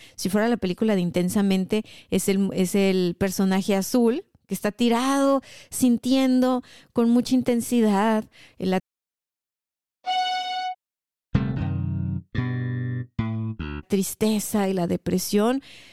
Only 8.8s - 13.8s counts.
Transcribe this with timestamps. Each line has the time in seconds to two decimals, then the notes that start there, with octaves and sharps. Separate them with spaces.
10.07 F#5
11.34 D#1 C3 G3 A3
11.57 F#2 C3 D#3
12.35 G2 B2
13.19 A2
13.59 D2